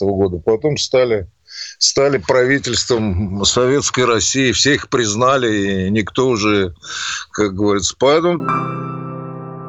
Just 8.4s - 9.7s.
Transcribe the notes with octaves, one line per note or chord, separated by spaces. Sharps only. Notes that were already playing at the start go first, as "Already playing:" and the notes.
Already playing: C3 E3 G3 C4 E6
D6